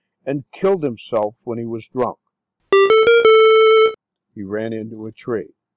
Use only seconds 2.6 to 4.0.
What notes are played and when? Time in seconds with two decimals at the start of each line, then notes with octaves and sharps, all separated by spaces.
2.73 G4
2.90 A4
3.07 A#4
3.25 A4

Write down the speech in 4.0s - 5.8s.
He ran into a tree.